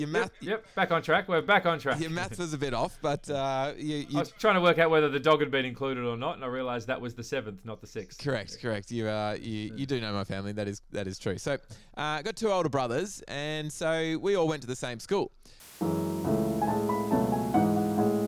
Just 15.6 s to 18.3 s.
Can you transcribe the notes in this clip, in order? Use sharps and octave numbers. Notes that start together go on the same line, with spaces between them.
F#2 E3 G#3
C#2 C#3 E3 A3
G#5
A2 G#3 A5
B5
C#2 B2 F#3 A3 A5
G#5
G#2 E3 G#3 F#5
F#5
A2 G#3 F#5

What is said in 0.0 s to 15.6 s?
Your Yep, math. Yep, Back on track. We're back on track. Your math was a bit off, but uh, you, I was trying to work out whether the dog had been included or not, and I realised that was the seventh, not the sixth. Correct, correct. You uh, you, you do know my family. That is that is true. So, uh, I got two older brothers, and so we all went to the same school.